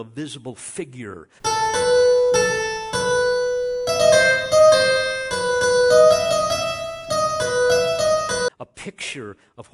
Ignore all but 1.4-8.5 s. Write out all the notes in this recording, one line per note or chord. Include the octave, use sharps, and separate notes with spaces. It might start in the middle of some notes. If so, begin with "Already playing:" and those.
A4
B4
A4
B4
E5
D#5
C5
D#5
C5
B4
B4
D#5
E5
D#5
E5
D#5
B4
E5
D#5
B4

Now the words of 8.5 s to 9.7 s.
a picture of